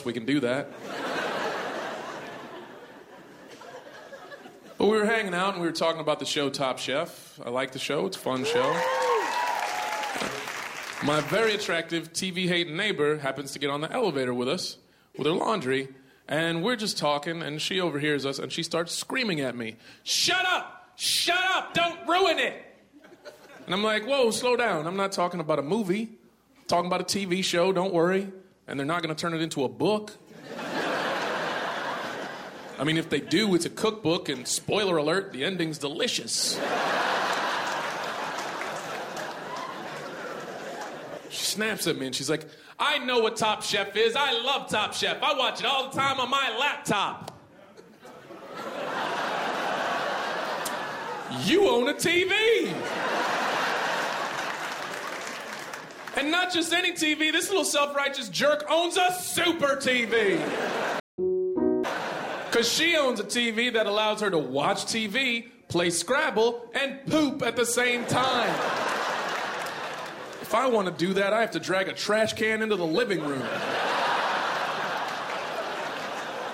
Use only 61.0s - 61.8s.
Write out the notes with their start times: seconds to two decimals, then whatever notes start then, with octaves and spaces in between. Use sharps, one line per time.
61.18 F#3
61.56 B3 D#4 F#4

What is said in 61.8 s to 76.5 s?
Because she owns a TV that allows her to watch TV, play Scrabble, and poop at the same time. If I want to do that, I have to drag a trash can into the living room.